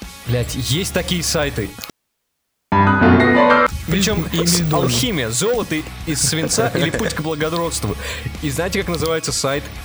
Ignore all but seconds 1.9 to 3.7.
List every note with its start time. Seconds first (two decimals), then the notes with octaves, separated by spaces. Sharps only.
2.72 G2 B5
2.86 F2 D#6 F#6
3.01 F#2 B2 A3 F4 F#4 E5
3.20 B3 A#6 C7
3.35 B4 C#5 D5 A5 B5 C6
3.50 D6 E6 F6 G6 A#6 C7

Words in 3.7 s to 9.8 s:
Причем алхимия, золото из свинца или путь к благородству. И знаете, как называется сайт?